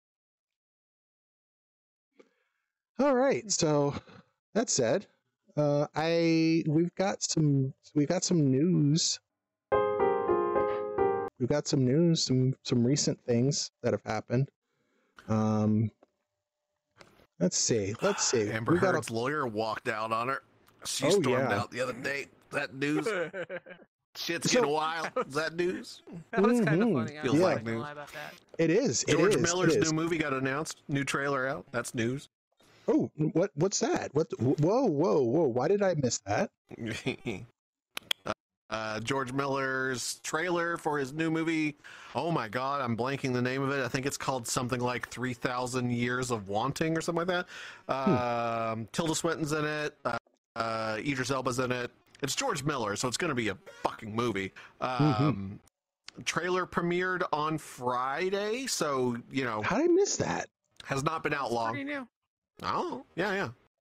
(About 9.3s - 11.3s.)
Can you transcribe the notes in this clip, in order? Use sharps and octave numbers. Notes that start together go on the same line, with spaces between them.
G#4 C5
G4 A#4
F4 G#4
G#4 C5
G4 A#4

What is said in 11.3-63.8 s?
We've got some news, some some recent things that have happened. Um, let's see. Let's see. Amber we got Heard's lawyer walked out on her. She Oh, stormed yeah. out the other day. That news. Shit's So- getting wild. Is that news? That was kind of funny. I Feels was like news. lie about that. It is. It George is, Miller's it is. new movie got announced. New trailer out. That's news. Oh, what? What's that? What? Whoa, whoa, whoa! Why did I miss that? uh, George Miller's trailer for his new movie. Oh my God, I'm blanking the name of it. I think it's called something like 3,000 Years of Wanting or something like that. Um, Tilda Swinton's in it. Uh, uh, Idris Elba's in it. It's George Miller, so it's going to be a fucking movie. Um, Trailer premiered on Friday, so, you know, How did I miss that? has not been out long. Pretty new. Oh, yeah, yeah.